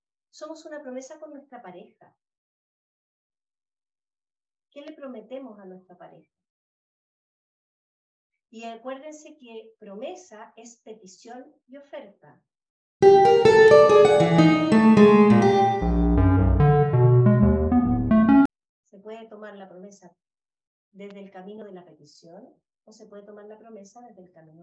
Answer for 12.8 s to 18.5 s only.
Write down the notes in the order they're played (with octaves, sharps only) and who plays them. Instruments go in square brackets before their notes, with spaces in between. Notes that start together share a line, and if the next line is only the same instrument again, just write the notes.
[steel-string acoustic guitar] G4
A#4
A4
D5
G#4
F#5
E3
D#4
A3
G#3
A#2
G4
[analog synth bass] A#1
F#2
B1
D3
B2
G#3
D#2
B3
D1
A3
C#4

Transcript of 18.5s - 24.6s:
Se puede tomar la promesa desde el camino de la petición o se puede tomar la promesa desde el camino